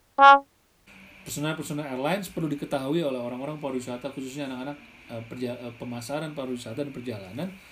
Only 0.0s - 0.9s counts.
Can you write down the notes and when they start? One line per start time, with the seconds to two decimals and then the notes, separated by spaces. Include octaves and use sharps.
0.20 C#4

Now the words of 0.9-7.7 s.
personal-personal airlines perlu diketahui oleh orang-orang pariwisata khususnya anak-anak uh, uh, pemasaran pariwisata dan perjalanan